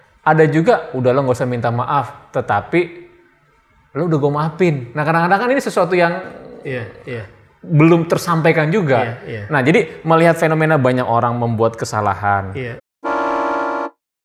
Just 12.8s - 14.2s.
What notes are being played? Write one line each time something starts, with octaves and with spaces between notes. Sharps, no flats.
C#4 D4 E4 F4 A#4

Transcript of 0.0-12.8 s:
ada juga, udah lo nggak usah minta maaf, tetapi lo udah gue maafin. Nah kadang-kadang kan ini sesuatu yang iya iya belum tersampaikan juga. Iya, iya. Nah, jadi melihat fenomena banyak orang membuat kesalahan, Iya.